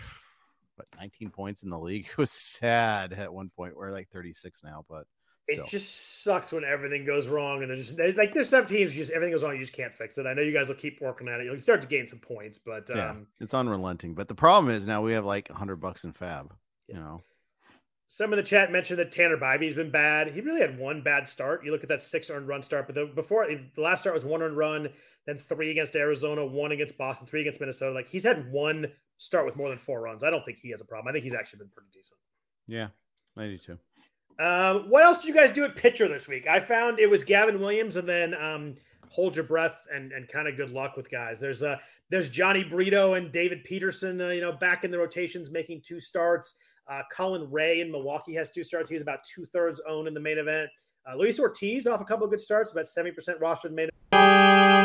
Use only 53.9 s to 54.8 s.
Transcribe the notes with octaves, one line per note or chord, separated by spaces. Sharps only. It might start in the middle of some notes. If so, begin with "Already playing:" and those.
G3 G#4 G5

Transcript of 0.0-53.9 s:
what 19 points in the league. It was sad at one point. We're like 36 now, but It just sucks when everything goes wrong, and there's just like there's some teams just everything goes wrong, you just can't fix it. I know you guys will keep working at it. You'll start to gain some points, but um, yeah, it's unrelenting. But the problem is now we have like hundred bucks in FAAB. Yeah. You know, some of the chat mentioned that Tanner Bibee's been bad. He really had one bad start. You look at that six earned run start, but the, before the last start was one earned run, then three against Arizona, one against Boston, three against Minnesota. Like he's had one start with more than four runs. I don't think he has a problem. I think he's actually been pretty decent. Yeah, I do too. Um, what else did you guys do at pitcher this week? I found it was Gavin Williams, and then um, hold your breath and and kind of good luck with guys. There's uh there's Jhony Brito and David Peterson, uh, you know, back in the rotations, making two starts. Uh, Colin Rea in Milwaukee has two starts. He's about two thirds owned in the main event. Uh, Luis Ortiz off a couple of good starts, about 70% rostered in the main